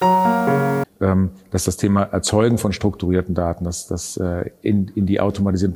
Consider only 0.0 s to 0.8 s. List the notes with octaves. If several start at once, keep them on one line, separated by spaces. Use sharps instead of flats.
F#3 A#5
A#3
C#3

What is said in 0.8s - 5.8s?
ähm, dass das Thema Erzeugen von strukturierten Daten, dass das äh, in, in die automatisierten